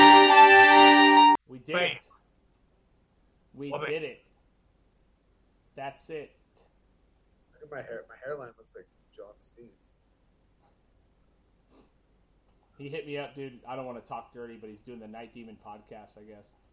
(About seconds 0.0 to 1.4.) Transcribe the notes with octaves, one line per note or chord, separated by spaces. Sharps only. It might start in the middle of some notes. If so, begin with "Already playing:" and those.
Already playing: D4 G4 A#5
D4 G4 A5
A#5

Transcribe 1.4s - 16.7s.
We did Bam. it. We Love did it. That's it. Look at my hair. My hairline looks like John Steve's. He hit me up, dude. I don't want to talk dirty, but he's doing the Night Demon podcast, I guess.